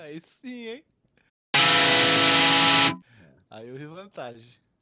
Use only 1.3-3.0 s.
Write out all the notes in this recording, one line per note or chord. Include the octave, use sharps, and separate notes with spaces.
C#3 E3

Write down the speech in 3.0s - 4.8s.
Aí eu vi vantagem.